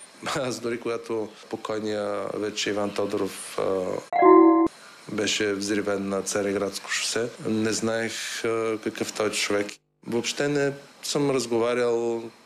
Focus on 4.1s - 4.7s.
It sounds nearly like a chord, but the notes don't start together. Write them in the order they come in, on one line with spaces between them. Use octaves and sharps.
F5 F#5 D5 F#4 E4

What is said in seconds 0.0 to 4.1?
аз дори когато покойния вече Иван Тодоров а,